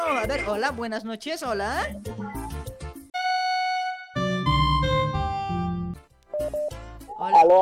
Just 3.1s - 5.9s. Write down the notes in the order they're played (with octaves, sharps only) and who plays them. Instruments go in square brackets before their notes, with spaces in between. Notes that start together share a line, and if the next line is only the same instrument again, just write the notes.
[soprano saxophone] F#5
[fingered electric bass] C3 F#3 [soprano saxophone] D5
[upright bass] B1 [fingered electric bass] D3 D#3 [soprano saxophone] C6
[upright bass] D#2 A2 [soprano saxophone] C5
[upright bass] D#2 G#2 [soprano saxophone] G4
[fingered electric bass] E1 F3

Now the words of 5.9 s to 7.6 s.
Hola. Aló,